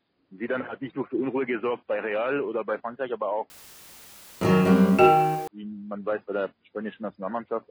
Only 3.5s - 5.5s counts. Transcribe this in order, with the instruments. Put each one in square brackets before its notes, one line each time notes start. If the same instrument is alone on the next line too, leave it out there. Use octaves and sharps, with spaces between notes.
[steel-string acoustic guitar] F#2 D#3 F#3
F#2 G3 C4
[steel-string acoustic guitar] D#3 [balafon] F#4 D#5 G5